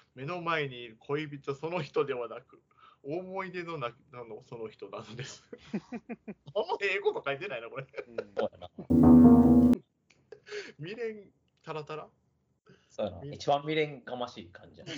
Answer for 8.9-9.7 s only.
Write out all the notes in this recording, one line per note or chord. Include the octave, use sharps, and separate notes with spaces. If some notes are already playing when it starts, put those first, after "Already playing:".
Already playing: E2 D#3 C#4
E2
A#3
E2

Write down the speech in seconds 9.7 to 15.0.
未練タラタラそうやな。一番未練がましい感じやな。